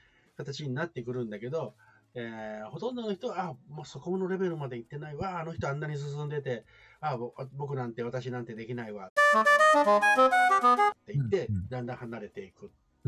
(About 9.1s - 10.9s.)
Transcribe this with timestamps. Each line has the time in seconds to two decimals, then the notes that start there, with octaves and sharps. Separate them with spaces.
9.18 D5
9.34 A3
9.46 D5
9.59 D#5
9.74 D4
9.86 G#3
10.02 G#5
10.17 C4
10.32 F#5
10.50 G4
10.63 B3
10.78 G#4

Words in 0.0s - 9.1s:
形になってくるんだけど、えーほとんどの人は、あ、もうそこのレベルまで行ってないわ、あの人あんなに進んでて、あ、ぼ僕なんて私なんてできないわ。